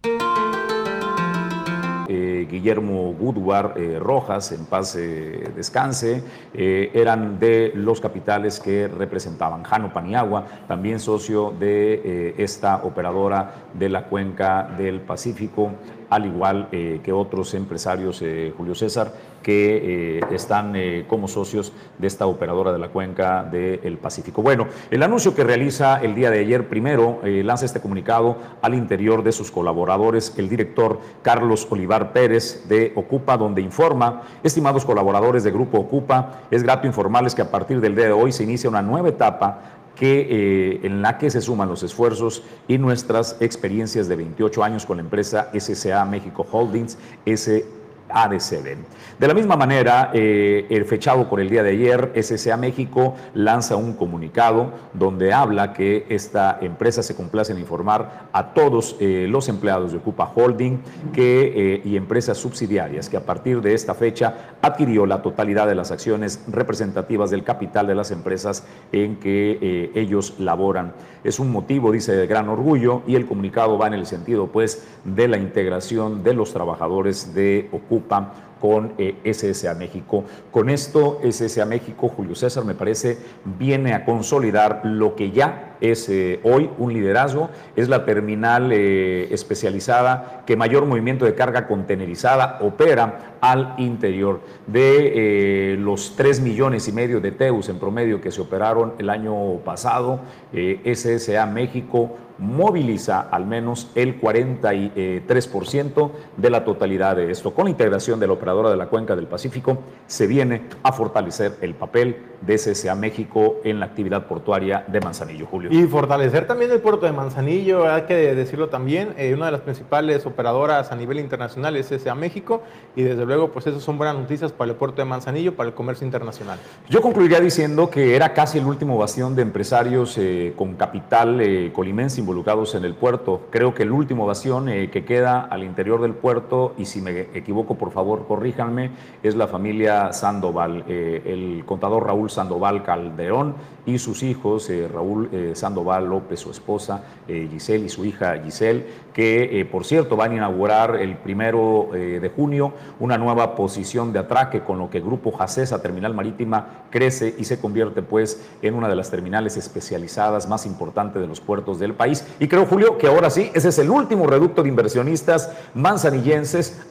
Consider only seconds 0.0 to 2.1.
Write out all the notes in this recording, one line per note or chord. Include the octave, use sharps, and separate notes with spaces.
A#3
F4
A3
G4
A4
G3
F4
F3
E4
E4
F3
C4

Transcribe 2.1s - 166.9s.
eh, Guillermo Goodward eh, Rojas, en paz eh, descanse, eran de los capitales que representaban. Jano Paniagua, también socio de esta operadora de la cuenca del Pacífico, al igual que otros empresarios, Julio César, que eh, están eh, como socios de esta operadora de la cuenca del Pacífico. Bueno, el anuncio que realiza el día de ayer, primero eh, lanza este comunicado al interior de sus colaboradores, el director Carlos Olivar Pérez de Ocupa, donde informa, estimados colaboradores de Grupo Ocupa, es grato informarles que a partir del día de hoy se inicia una nueva etapa que, en la que se suman los esfuerzos y nuestras experiencias de 28 años con la empresa SCA México Holdings, S ADCB. De la misma manera, eh, el fechado por el día de ayer, SSA México lanza un comunicado donde habla que esta empresa se complace en informar a todos eh, los empleados de Ocupa Holding que, eh, y empresas subsidiarias que a partir de esta fecha adquirió la totalidad de las acciones representativas del capital de las empresas en que ellos laboran. Es un motivo, dice, de gran orgullo y el comunicado va en el sentido, pues, de la integración de los trabajadores de Ocupa con eh, SSA México. Con esto, SSA México, Julio César, me parece, viene a consolidar lo que ya es eh, hoy un liderazgo, es la terminal eh, especializada que mayor movimiento de carga contenerizada opera al interior de los 3 millones y medio de TEUs en promedio que se operaron el año pasado, SSA México moviliza al menos el 43% de la totalidad de esto. Con la integración de la operadora de la cuenca del Pacífico, se viene a fortalecer el papel de SSA México en la actividad portuaria de Manzanillo, Julio. Y fortalecer también el puerto de Manzanillo, hay que decirlo también, eh, una de las principales operadoras a nivel internacional es SSA México y desde luego pues eso son buenas noticias para el puerto de Manzanillo, para el comercio internacional. Yo concluiría diciendo que era casi el último bastión de empresarios eh, con capital eh, colimense involucrados en el puerto. Creo que el último bastión que queda al interior del puerto, y si me equivoco por favor corríjanme, es la familia Sandoval, el contador Raúl Sandoval Calderón y sus hijos, eh, Raúl eh, Sandoval López, su esposa eh, Giselle y su hija Giselle, que por cierto van a inaugurar el primero de junio una nueva posición de atraque con lo que Grupo Jacesa Terminal Marítima crece y se convierte pues en una de las terminales especializadas más importantes de los puertos del país. Y creo, Julio, que ahora sí, ese es el último reducto de inversionistas manzanillenses